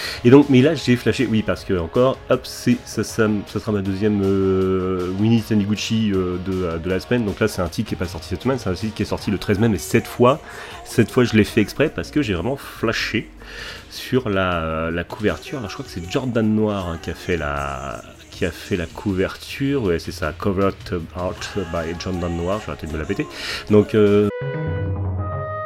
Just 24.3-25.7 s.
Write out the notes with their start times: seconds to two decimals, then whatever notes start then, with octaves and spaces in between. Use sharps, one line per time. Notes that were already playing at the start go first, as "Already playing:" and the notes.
Already playing: B4
24.41 C#3
24.54 D#3
24.67 F#2
24.76 G#2
24.86 F#2
24.96 G#2
25.05 F#2
25.19 G#2 D#5
25.32 C#3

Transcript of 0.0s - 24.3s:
Et donc, mais là, j'ai flashé, oui, parce que encore, hop, c'est ça, sera ma deuxième euh, Winnie Taniguchi euh, de, de la semaine. Donc là, c'est un titre qui est pas sorti cette semaine, c'est un titre qui est sorti le 13 mai, mais cette fois, cette fois, je l'ai fait exprès parce que j'ai vraiment flashé sur la, la couverture. Alors, je crois que c'est Jordan Noir hein, qui a fait la qui a fait la couverture, ouais c'est ça, covered art by Jordan Noir, je vais arrêter de me la péter. Donc euh,